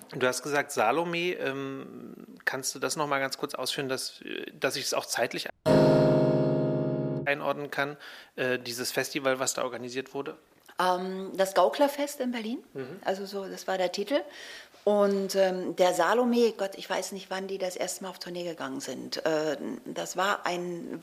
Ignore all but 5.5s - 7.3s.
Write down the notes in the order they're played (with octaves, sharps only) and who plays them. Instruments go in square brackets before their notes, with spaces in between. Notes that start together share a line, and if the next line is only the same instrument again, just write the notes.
[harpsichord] C#2 C3 D#3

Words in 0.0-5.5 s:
Du hast gesagt, Salome, ähm, kannst du das noch mal ganz kurz ausführen, dass, dass ich es auch zeitlich